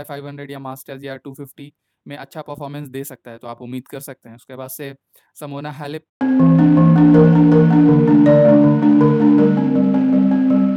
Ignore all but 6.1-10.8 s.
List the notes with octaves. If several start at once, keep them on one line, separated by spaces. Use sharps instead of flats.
C4
E3
A#3 D4
E3
A#3 D4
E3 A#4
A#3 D4
E3 A#4
A#3 D4
D3
A3 D4
D3 D5
A3 D4
D3
A3 D4
D3 A#4
A3 D4
G3 A#4
C4
G3
C4
G3
C4
G3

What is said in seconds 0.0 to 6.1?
है फाइव हंड्रेड या मास्टर्स या टू फिफ्टी में अच्छा परफॉर्मेंस दे सकता है तो आप उम्मीद कर सकते हैं। उसके बाद से समोना हैलिप